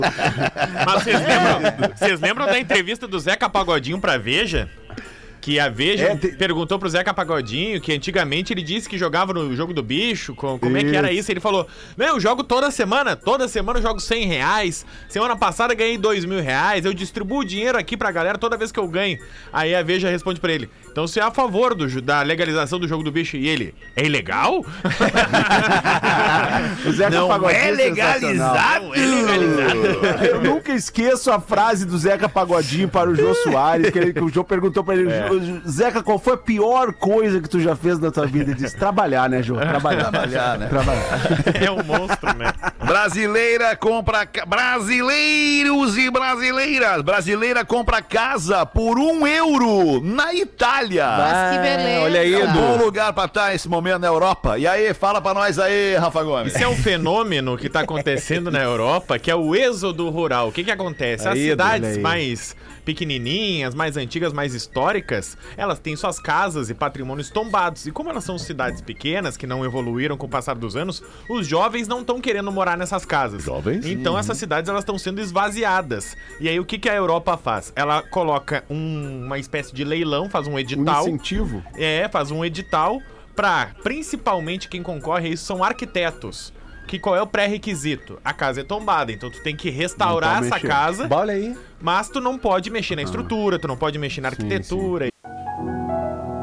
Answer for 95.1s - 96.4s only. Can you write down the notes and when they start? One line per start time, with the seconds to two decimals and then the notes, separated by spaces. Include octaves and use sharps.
95.24 F#1 F#5
95.46 G#5
95.57 E2 B2 F#3
95.67 F#5
95.89 F#1 E5
96.02 D#5
96.15 E5
96.22 B2 F#3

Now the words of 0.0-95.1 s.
Mas vocês lembram, vocês lembram da entrevista do Zeca Pagodinho pra Veja? Que a Veja É, perguntou pro Zeca Pagodinho que antigamente ele disse que jogava no jogo do bicho. com- como é que era isso? Ele falou: Não, eu jogo toda semana. Toda semana eu jogo 100 reais. Semana passada eu ganhei 2 mil reais. Eu distribuo o dinheiro aqui pra galera toda vez que eu ganho. Aí a Veja responde pra ele: Então você é a favor do, da legalização do jogo do bicho? E ele: É ilegal? O Zeca Não Pagodinho é legalizado. é legalizado. Eu nunca esqueço a frase do Zeca Pagodinho para o Jô Soares, que, ele- que o Jô perguntou para ele, É. Zeca, qual foi a pior coisa que tu já fez na tua vida? Ele disse, trabalhar, né, João? Trabalhar. Trabalhar, né? Trabalhar. É um monstro, né? Brasileira compra. Brasileiros e brasileiras. Brasileira compra casa por um euro na Itália. Mas que beleza. olha aí, É um Edu. bom lugar pra estar nesse momento na Europa. E aí, fala pra nós aí, Rafa Gomes. Isso é um fenômeno que está acontecendo na Europa, que é o êxodo rural. O que que acontece? As Aí, cidades mais pequenininhas, mais antigas, mais históricas, elas têm suas casas e patrimônios tombados. E como elas são cidades pequenas, que não evoluíram com o passar dos anos, os jovens não estão querendo morar nessas casas. Jovens? Então essas cidades elas estão sendo esvaziadas. E aí o que, que a Europa faz? Ela coloca um- uma espécie de leilão, faz um Um edital. incentivo. É, faz um edital pra, principalmente quem concorre a isso são arquitetos. Que qual é o pré-requisito? A casa é tombada, então tu tem que restaurar pode essa casa, Olha aí. Mas tu não pode mexer na estrutura, tu não pode mexer na arquitetura, sim.